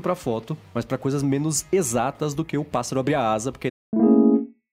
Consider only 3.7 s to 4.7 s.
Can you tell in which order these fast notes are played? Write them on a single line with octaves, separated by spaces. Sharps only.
A3 E4 A#3 G#4 C#4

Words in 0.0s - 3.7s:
pra foto, mas para coisas menos exatas do que o pássaro abrir a asa, porque